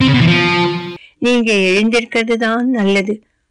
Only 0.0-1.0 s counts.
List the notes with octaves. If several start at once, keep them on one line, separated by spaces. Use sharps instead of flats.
C4
C#3
B2
E3
F3